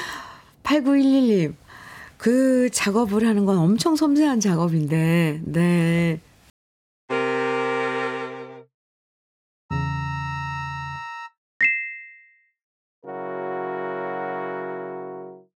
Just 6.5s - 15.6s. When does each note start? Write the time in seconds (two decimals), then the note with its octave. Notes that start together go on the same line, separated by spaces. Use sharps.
7.11 C3 A#4
9.71 E2 C#3 A#5 E6
11.61 A#6 C7 E7
13.05 C#3 F#3 E4 F#4 A#4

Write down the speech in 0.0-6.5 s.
8911님, 그 작업을 하는 건 엄청 섬세한 작업인데, 네.